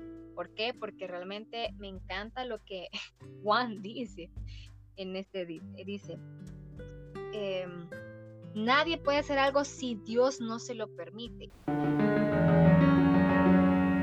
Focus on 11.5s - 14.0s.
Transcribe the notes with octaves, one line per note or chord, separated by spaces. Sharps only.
D3
D3
G#3
G#3
E2
E2
F#2
C#4
F#3
F#2
F#2
F#3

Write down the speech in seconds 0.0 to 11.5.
¿Por qué? Porque realmente me encanta lo que Juan dice en este, dice. Eh, Nadie puede hacer algo si Dios no se lo permite.